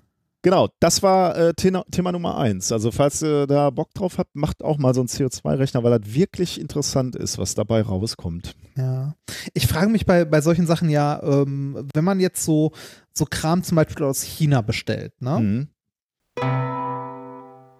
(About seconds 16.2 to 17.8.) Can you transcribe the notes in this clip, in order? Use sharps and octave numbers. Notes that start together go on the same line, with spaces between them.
C3 B4